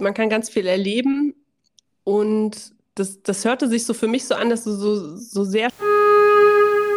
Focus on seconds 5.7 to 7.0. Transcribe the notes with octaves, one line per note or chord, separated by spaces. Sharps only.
G#4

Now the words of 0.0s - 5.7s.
Man kann ganz viel erleben. Und das, das hörte sich so für mich so an, dass du so, so sehr